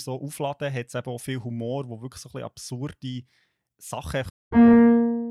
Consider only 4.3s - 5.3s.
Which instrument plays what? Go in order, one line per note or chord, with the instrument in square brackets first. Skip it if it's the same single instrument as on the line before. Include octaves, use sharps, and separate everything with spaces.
[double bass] A#3